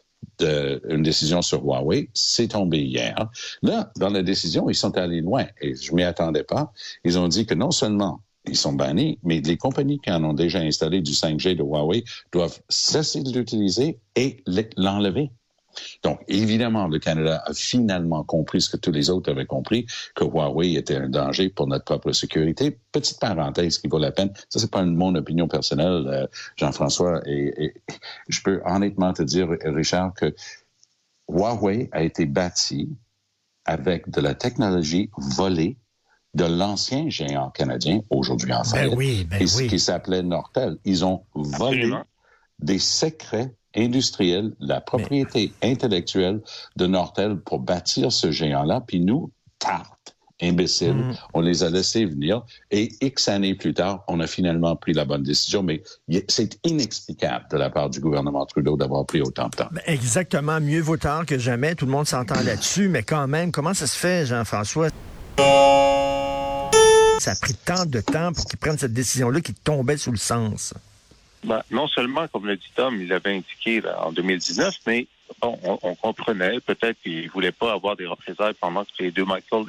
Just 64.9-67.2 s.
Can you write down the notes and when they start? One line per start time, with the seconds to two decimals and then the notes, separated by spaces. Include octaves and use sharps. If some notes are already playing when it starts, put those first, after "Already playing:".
65.38 C#3
66.73 A4